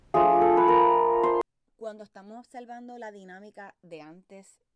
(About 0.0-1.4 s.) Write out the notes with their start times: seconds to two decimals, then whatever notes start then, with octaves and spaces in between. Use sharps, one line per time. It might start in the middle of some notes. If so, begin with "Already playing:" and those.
0.14 F3 A3 D4 F4 G#4
0.41 A4
0.57 B4
0.68 A#4
1.23 C5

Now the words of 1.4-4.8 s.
cuando estamos observando la dinámica de antes,